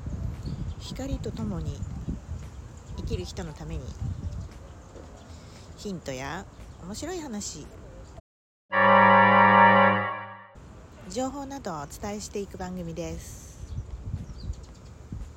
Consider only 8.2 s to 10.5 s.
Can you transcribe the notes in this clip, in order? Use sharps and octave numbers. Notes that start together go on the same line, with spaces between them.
G#2 G3 C#5 D5 A#5 B5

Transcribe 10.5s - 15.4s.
情報などをお伝えしていく番組です。